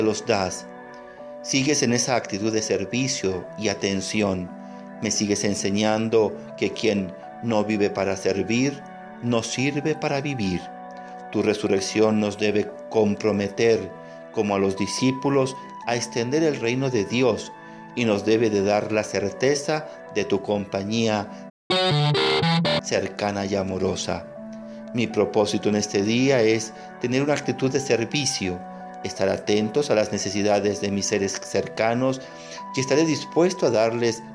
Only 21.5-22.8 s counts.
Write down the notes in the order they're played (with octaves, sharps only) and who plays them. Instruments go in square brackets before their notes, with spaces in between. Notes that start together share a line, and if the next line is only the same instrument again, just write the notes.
[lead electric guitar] F#4 C#5
D3
G4 A#4
E3
D#2 D5